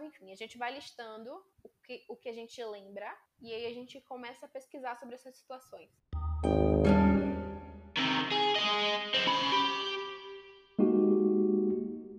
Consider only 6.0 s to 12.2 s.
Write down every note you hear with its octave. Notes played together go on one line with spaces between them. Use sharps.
D#2
G#1 G5
G3 C#4 D4
C3 D#3
G#4
G#4 D#5
F#2 C4
C#4 B5
G4
G#3 A#3 D#4 F#4 G4